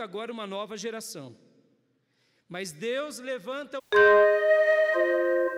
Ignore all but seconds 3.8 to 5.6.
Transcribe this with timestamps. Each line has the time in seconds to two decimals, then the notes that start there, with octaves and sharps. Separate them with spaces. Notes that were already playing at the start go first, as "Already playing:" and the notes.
3.92 G#4 D#5 C6 G6
4.94 F4 C5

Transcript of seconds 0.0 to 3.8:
agora uma nova geração. Mas Deus levanta